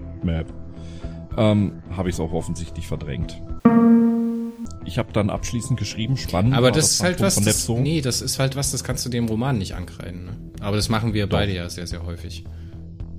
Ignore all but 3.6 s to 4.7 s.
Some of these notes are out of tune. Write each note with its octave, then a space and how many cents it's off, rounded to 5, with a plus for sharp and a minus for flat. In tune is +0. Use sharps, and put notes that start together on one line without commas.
A#3 -15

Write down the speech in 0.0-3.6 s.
Map. Ähm, habe ich es auch offensichtlich verdrängt.